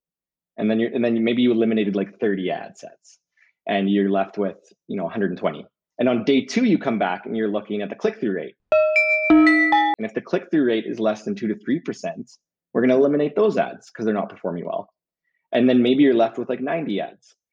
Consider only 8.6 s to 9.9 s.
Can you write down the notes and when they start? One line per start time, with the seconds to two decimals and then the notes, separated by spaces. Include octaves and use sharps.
8.72 D#5
8.96 D7
9.30 D#4
9.47 B6
9.72 G#5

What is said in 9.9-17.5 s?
And if the click-through rate is less than 2 to 3% we're going to eliminate those ads because they're not performing well. And then maybe you're left with like 90 ads.